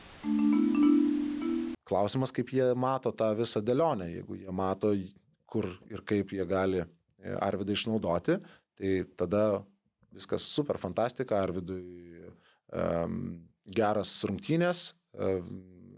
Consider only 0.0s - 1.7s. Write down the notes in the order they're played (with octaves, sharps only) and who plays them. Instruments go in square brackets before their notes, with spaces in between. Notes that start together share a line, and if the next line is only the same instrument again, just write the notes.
[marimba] A3 D4
A3 D4
B3 E4
D4
B3 E4
B3 E4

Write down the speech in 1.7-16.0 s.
Klausimas, kaip jie mato tą visą dėlionę, jeigu jie mato, kur ir kaip jie gali e, Arvidą išnaudoti, tai tada viskas super fantastika, Arvidui um, geras rungtynės, e,